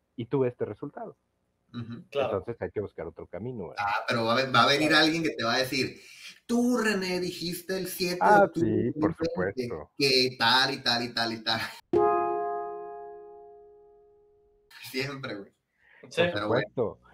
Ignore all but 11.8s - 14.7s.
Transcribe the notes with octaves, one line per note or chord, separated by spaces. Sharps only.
F4 G#4